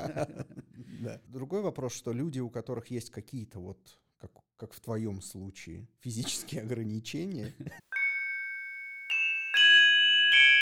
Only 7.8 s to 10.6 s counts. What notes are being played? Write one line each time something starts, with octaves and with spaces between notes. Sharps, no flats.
G6 C#7
E7 F7
G#6 D#7 E7 F#7
C#7 D7 E7 G7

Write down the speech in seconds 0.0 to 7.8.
Да. Другой вопрос, что люди, у которых есть какие-то вот, как, как в твоем случае, физические ограничения,